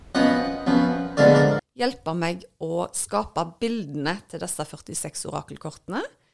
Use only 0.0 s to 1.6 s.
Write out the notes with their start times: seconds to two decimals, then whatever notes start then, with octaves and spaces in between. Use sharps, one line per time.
0.15 F#2 F3 B3 D#5 F#5
0.67 F#2 F3 B3
1.17 D3 F3 G#3 B3 D5 F5
1.35 A#4 D5